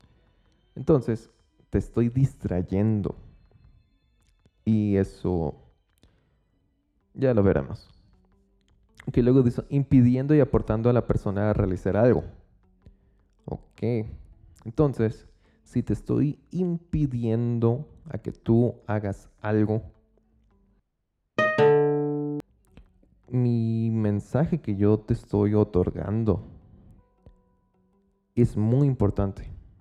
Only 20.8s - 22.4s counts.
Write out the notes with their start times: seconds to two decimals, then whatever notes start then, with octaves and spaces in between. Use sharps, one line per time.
21.38 D#5
21.58 D3